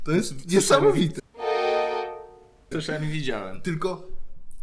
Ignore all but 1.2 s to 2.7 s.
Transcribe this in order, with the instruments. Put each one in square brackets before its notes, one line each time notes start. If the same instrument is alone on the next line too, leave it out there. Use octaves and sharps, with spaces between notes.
[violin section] A#3 F#4 A4 D#5 G5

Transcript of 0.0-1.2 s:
To jest Słyszałem- niesamowite.